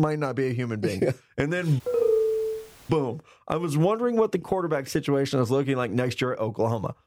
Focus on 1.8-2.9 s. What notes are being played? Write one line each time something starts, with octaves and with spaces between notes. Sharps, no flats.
B4
A#4
A4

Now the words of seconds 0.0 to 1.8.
might not be a human being. Yeah. And then